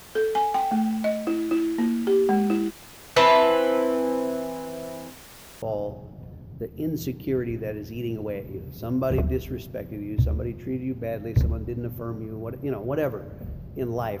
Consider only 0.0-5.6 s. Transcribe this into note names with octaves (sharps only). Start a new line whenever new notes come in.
A4
G#5
G5
A3
D#5
E4
E4
A#3
G4
G#3
E4
E3 C4 B4 A5